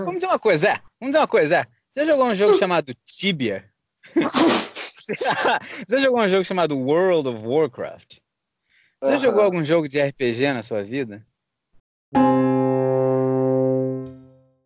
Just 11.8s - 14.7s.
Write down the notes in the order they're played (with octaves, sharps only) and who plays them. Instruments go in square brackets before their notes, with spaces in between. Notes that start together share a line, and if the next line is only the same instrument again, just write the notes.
[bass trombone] C3 [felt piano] C4 G#5